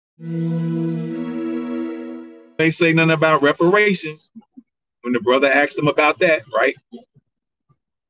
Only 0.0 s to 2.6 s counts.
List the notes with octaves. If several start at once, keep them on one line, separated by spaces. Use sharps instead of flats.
E3 A#3 E4 B4
B3 E4 A#4 C#5 E5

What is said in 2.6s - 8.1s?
ain't saying nothing about reparations when the brother asked him about that, right?